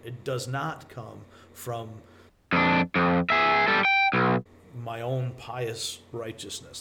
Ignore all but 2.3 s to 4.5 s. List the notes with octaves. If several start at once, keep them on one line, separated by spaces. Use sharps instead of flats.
F2 D4
F2
G#4 E5
G3 A4
G5
B1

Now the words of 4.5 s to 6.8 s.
my own pious righteousness.